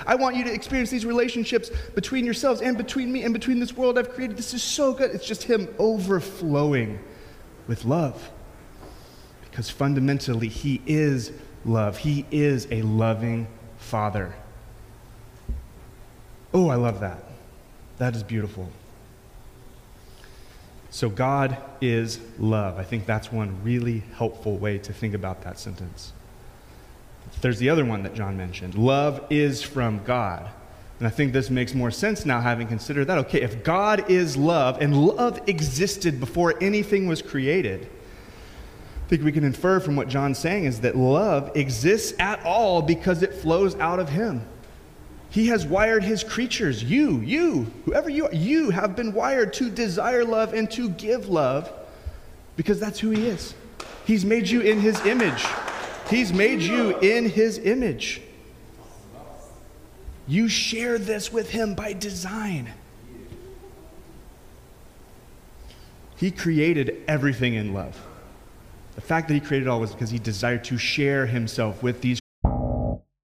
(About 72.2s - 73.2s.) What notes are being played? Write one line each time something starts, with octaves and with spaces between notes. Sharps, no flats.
F#1 B1 A2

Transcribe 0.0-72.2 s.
I want you to experience these relationships between yourselves and between me and between this world I've created. This is so good. It's just him overflowing with love because fundamentally, He is love. He is a loving Father. Oh, I love that. That is beautiful. So, God is love. I think that's one really helpful way to think about that sentence. There's the other one that John mentioned love is from God. And I think this makes more sense now, having considered that. Okay, if God is love and love existed before anything was created, think we can infer from what John's saying is that love exists at all because it flows out of him. He has wired his creatures, you, you, whoever you are, you have been wired to desire love and to give love because that's who he is. He's made you in his image. He's made you in his image. You share this with him by design. He created everything in love. The fact that he created all was because he desired to share himself with these